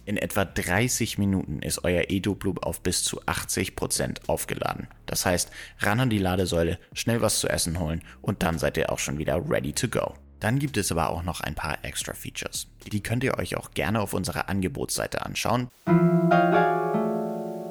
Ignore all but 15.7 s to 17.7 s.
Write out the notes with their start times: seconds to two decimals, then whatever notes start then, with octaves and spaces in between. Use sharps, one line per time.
15.87 E3 F3 E4 F4
16.31 C#5 D#5 F5 G5 F6
16.52 F#4 G#4 C#5 D5 F5 G#5
16.94 A3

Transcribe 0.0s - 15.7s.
In etwa 30 Minuten ist euer E-Duplo auf bis zu 80% aufgeladen. Das heißt, ran an die Ladesäule, schnell was zu essen holen und dann seid ihr auch schon wieder ready to go. Dann gibt es aber auch noch ein paar extra Features. Die könnt ihr euch auch gerne auf unserer Angebotsseite anschauen.